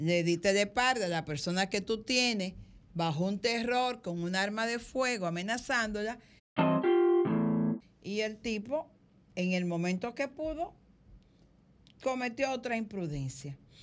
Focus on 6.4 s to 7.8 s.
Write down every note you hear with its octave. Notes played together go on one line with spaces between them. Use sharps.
G2 E3 F#3 C4 D#5 A5
F4 G4
E2 A2 C3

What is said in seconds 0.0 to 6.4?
Le diste de parte a la persona que tú tienes bajo un terror con un arma de fuego amenazándola